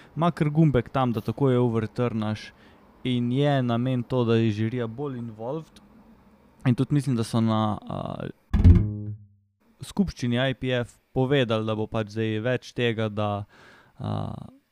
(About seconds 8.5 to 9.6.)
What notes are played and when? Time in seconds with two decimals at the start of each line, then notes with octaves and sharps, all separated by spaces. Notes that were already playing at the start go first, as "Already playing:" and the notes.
8.53 F#3
8.59 A3
8.64 F2
8.70 F3
8.75 G#2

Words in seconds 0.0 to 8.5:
ima kar gumbek tam, da tako je overturnaš. In je namen to, da je žirija bolj involved In tudi mislim, da so na uh,